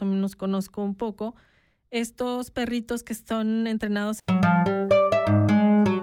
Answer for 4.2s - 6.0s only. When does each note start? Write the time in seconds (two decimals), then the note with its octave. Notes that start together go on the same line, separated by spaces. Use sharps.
4.28 F#3
4.43 F3
4.66 G3
4.91 D5
5.12 E5
5.27 G#2
5.49 G#3
5.86 F#3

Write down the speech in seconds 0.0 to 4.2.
o menos conozco un poco. Estos perritos que están entrenados